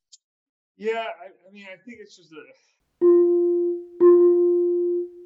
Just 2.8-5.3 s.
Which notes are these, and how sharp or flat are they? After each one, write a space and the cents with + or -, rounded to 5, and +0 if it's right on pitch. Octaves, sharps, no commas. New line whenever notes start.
F4 -5
F4 +5